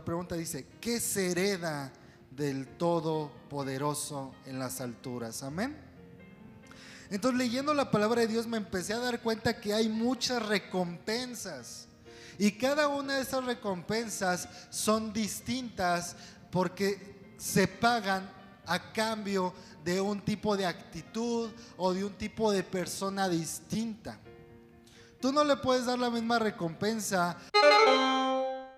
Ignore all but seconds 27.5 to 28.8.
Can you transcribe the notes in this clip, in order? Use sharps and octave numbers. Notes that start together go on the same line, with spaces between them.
G#4
D4
G#4
A4
C4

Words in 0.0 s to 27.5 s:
pregunta dice, ¿qué se hereda del Todopoderoso en las alturas? Amén. Entonces, leyendo la palabra de Dios, me empecé a dar cuenta que hay muchas recompensas. Y cada una de esas recompensas son distintas porque se pagan a cambio de un tipo de actitud o de un tipo de persona distinta. Tú no le puedes dar la misma recompensa